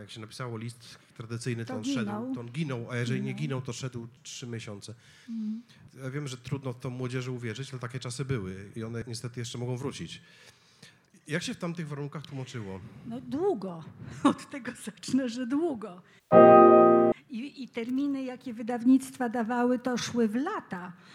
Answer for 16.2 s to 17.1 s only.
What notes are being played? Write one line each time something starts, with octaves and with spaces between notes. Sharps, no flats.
A#2 F3 C4 G4 D#5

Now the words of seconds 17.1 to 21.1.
I, I, terminy, jakie wydawnictwa dawały, to szły w lata.